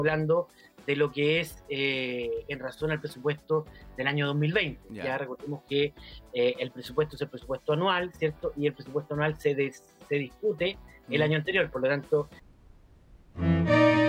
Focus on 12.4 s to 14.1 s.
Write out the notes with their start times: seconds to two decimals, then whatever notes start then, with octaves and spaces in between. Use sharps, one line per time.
13.35 F2 E3
13.69 A#2 D#4 D5